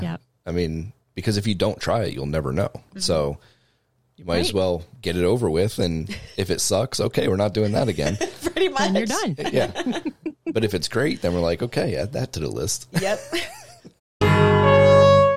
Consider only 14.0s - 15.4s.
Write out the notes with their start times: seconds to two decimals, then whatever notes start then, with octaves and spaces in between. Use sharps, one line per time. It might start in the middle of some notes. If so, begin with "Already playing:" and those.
14.21 G1 B2 D#3 G#4
14.64 C#5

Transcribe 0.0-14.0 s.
Yep. I mean, because if you don't try it, you'll never know. So you might as well get it over with. And if it sucks, okay, we're not doing that again. Pretty much. And you're done. yeah. But if it's great, then we're like, okay, add that to the list. Yep.